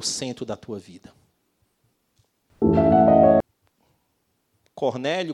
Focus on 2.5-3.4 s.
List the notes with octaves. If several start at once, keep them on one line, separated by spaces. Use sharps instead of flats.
F#2 E3 A3
E5
F#5
D#5
C#5